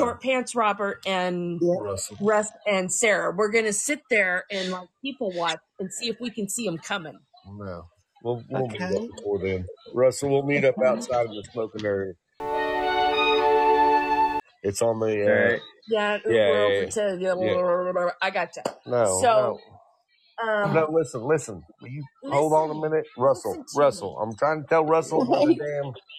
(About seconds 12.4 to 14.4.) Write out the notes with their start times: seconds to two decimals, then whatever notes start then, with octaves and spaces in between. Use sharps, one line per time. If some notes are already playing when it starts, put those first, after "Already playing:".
Already playing: D4 F#4 A4
12.55 D#5
12.84 F#5
13.14 D#6
13.43 A5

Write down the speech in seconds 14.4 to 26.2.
It's on the. All Uh, right. Yeah, Yeah, we're yeah, over to the. I got you. no, So, no. um, No, listen, listen. Will you hold on a minute? Russell, Russell. me. I'm trying to tell Russell about the damn.